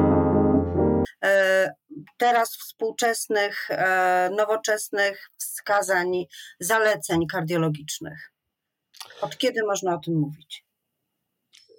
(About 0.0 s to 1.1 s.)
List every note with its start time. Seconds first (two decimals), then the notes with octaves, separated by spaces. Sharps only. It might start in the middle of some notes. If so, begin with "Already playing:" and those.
Already playing: F2 D#3 G#3
0.11 F2
0.33 D#3 G#3
0.54 F2
0.75 D#3 G3 A#3